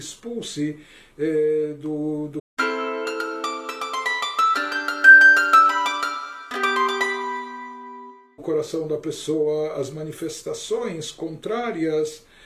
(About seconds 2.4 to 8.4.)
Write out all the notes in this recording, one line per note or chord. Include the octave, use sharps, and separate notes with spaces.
C4 E4 A4 F6
F6
F6
D6
E6
D6
C6
B5
D6
E6
D4 G4 F6
G6
F6
G6
G6
F6
E6
B5
D6
F6
B3 E4 G4
D6
C6
D6
B5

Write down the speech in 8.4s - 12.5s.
coração da pessoa as manifestações contrárias